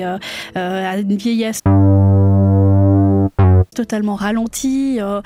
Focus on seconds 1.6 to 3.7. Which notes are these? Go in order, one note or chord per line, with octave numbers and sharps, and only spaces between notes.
G2
G2
F#2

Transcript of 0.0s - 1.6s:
a une vieillesse